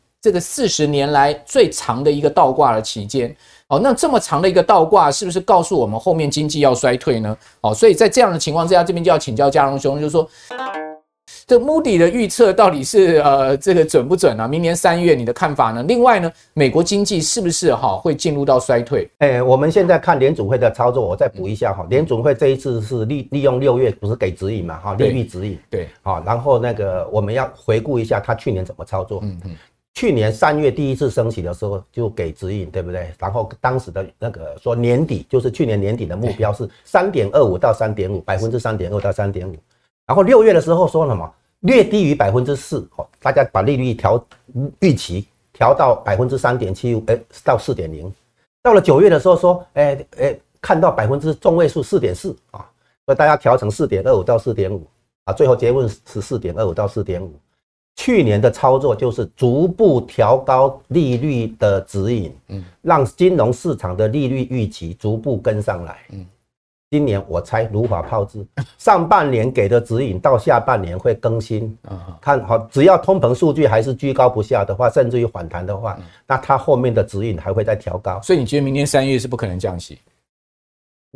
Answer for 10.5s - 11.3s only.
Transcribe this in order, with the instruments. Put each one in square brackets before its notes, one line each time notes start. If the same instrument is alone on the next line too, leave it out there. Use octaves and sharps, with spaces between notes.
[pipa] B3
C4
G3
D#3